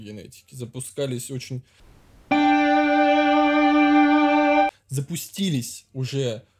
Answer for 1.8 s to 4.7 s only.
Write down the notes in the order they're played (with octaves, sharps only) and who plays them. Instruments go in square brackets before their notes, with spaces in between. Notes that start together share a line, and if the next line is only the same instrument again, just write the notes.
[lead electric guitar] D4 [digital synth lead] G5